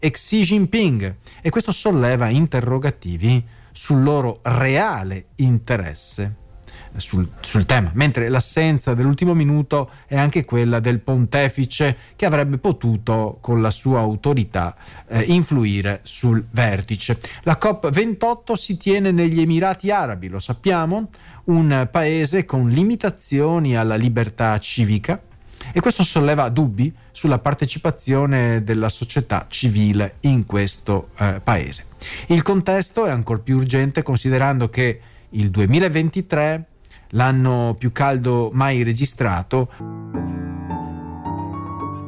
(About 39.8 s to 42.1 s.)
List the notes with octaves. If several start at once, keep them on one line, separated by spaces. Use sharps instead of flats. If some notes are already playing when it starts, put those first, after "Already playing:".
Already playing: A2 E3
F2 D3
E2 D3 A5
G2 E3 A#5
A#5
C#6
C#6
G2 D3 C#6